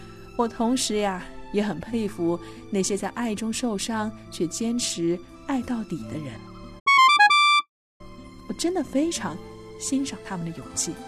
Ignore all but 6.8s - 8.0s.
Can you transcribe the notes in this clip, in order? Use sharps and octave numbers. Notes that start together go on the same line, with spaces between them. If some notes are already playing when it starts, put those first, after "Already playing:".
C#6
C6
D6
G#5
D6